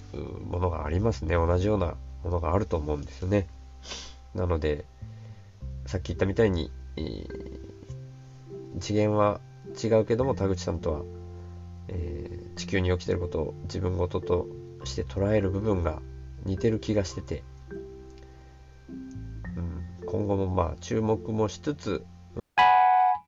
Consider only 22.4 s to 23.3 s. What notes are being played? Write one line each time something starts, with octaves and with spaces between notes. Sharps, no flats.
F#5 G#5 B5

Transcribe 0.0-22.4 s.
ものがありますね。同じようなものがあると思うんですよね。なので、さっき言ったみたいに、えー、次元は違うけども、田口さんとは、えー、地球に起きてることを自分事として捉える部分が似てる気がしてて、今後もまあ注目もしつつ、